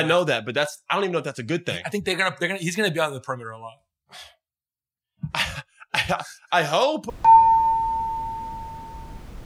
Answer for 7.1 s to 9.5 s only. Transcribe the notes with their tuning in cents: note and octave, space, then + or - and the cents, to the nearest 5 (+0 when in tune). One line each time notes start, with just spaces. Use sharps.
A5 +45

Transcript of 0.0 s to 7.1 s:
I know that, but that's I don't even know if that's a good thing. I think they're gonna. They're gonna. He's gonna be on the perimeter a lot. I, I hope.